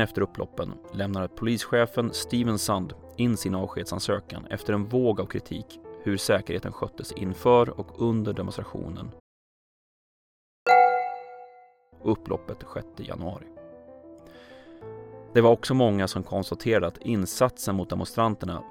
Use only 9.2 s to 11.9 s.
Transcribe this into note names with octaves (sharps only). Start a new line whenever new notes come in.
B4 F#5 G5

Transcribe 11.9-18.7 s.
och upploppet 6 januari. Det var också många som konstaterade att insatsen mot demonstranterna